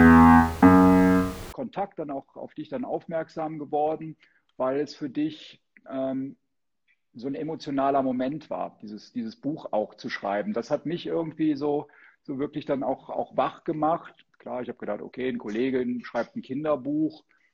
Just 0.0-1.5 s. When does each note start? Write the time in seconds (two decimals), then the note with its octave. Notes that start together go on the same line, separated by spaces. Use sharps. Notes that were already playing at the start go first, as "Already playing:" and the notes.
Already playing: E2
0.62 F#2